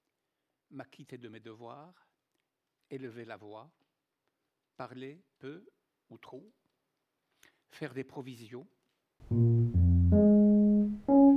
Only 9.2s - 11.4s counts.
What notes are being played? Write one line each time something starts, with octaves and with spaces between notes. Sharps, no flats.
A#2
F2
G#3
C#4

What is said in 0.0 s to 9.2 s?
m'a quitté de mes devoirs, élevé la voix, parler peu ou trop, faire des provisions,